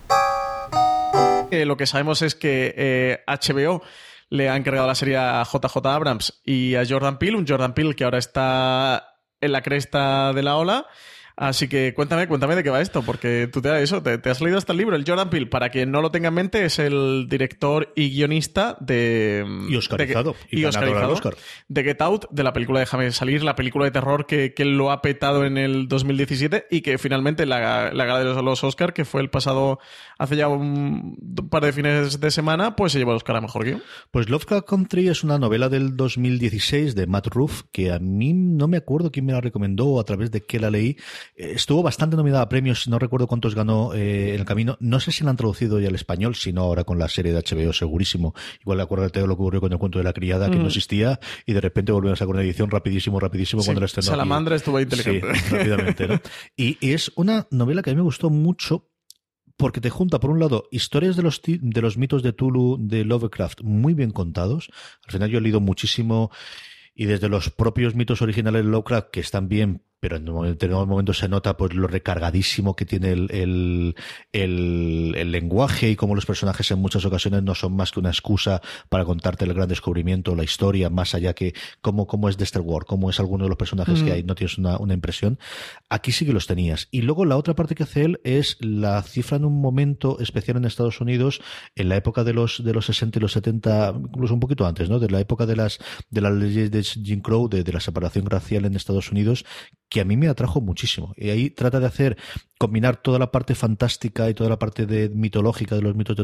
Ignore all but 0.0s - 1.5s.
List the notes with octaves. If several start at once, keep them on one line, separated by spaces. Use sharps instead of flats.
C#5 E5 G5 G#5 D6 D#6
D#4 F#5
B3 D4 E4 G4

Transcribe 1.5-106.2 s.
Eh, lo que sabemos es que HBO le ha encargado la serie a JJ Abrams y a Jordan Peele, un Jordan Peele que ahora está en la cresta de la ola Así que cuéntame, cuéntame de qué va esto, porque tú te, eso, te, has leído hasta el libro. El Jordan Peele, para quien no lo tenga en mente, es el director y guionista de... Y oscarizado. De, y, oscarizado, de Get Out, de la película Déjame salir, la película de terror que, que lo ha petado en el 2017 y que finalmente la, la gala de los Oscar, que fue el pasado, hace ya un, par de fines de semana, pues se llevó el Oscar a Mejor Guión. Pues Lovecraft Country es una novela del 2016 de Matt Ruff, que a mí no me acuerdo quién me la recomendó o a través de qué la leí, estuvo bastante nominada a premios, no recuerdo cuántos ganó eh, en el camino. No sé si la han traducido ya al español, sino ahora con la serie de HBO, segurísimo. Igual acuérdate de lo que ocurrió con el cuento de la criada, que no mm. existía, y de repente volvieron a sacar una edición rapidísimo, rapidísimo cuando la estrenó. Salamandra estuvo inteligente. rápidamente, ¿no? y, es una novela que a mí me gustó mucho porque te junta, por un lado, historias de los, de los mitos de Tulu, de Lovecraft, muy bien contados. Al final yo he leído muchísimo y desde los propios mitos originales de Lovecraft, que están bien pero en un determinado momento se nota pues lo recargadísimo que tiene el, el, el, lenguaje y cómo los personajes en muchas ocasiones no son más que una excusa para contarte el gran descubrimiento, la historia, más allá que cómo, cómo es Dexter Ward, cómo es alguno de los personajes que mm. hay, no tienes una, una impresión. Aquí sí que los tenías. Y luego la otra parte que hace él es la cifra en un momento especial en Estados Unidos, en la época de los, de los 60 y los 70, incluso un poquito antes, ¿no? De la época de las, de las leyes de Jim Crow, de, de la separación racial en Estados Unidos, que a mí me atrajo muchísimo. Y ahí trata de hacer, combinar toda la parte fantástica y toda la parte de mitológica de los mitos de